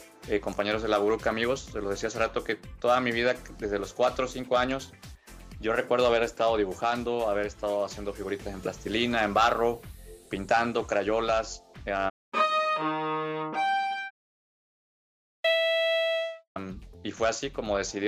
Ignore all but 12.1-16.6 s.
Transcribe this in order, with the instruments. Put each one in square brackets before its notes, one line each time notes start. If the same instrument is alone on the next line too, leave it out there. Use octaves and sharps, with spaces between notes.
[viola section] D#5
D#3
G5
[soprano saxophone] E5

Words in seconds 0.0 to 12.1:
eh, compañeros de la Buruca, amigos, te lo decía hace rato que toda mi vida, desde los 4 o 5 años, yo recuerdo haber estado dibujando, haber estado haciendo figuritas en plastilina, en barro, pintando, crayolas.